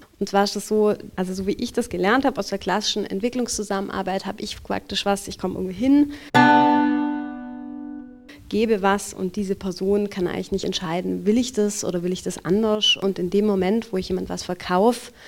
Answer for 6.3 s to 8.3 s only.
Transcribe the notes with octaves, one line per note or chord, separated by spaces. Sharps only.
B3 D4 A5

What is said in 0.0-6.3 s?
Und zwar ist das so, also so wie ich das gelernt habe aus der klassischen Entwicklungszusammenarbeit, habe ich praktisch was, ich komme irgendwo hin,